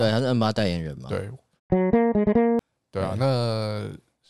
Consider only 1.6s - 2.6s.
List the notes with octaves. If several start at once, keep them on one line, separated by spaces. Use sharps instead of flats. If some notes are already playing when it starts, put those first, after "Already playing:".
F#3
A#3
G#3
G#3
A#3